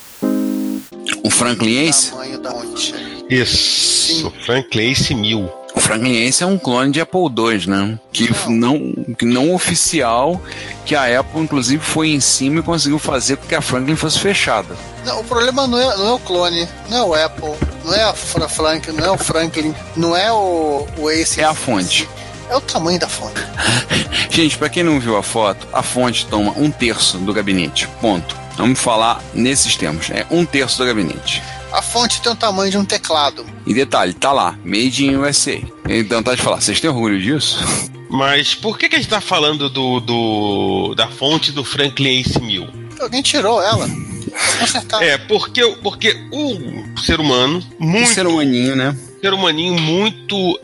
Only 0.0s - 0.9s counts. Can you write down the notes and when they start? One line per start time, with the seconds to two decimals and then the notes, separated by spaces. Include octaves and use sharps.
0.22 G#3 C4 D#4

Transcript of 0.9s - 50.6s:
O Franklin Ace, Tamanho da onde? Isso, Franklin Ace 1000. O Franklin Ace é um clone de Apple II, né? Que não, que não oficial, que a Apple inclusive foi em cima e conseguiu fazer com que a Franklin fosse fechada. Não, o problema não é, não é o clone, não é o Apple, não é a Fra- Frank, não é o Franklin, não é o, o Ace. É a fonte. É o tamanho da fonte. Gente, pra quem não viu a foto, a fonte toma um terço do gabinete. Ponto. Vamos falar nesses termos. É um terço do gabinete. A fonte tem o tamanho de um teclado. E detalhe, tá lá, Made in USA. Então tá de falar, vocês têm orgulho disso? Mas por que, que a gente tá falando do, do da fonte do Franklin Ace 1000? Alguém tirou ela. É, porque, porque o ser humano, muito. Um ser humaninho, né? ser humaninho muito.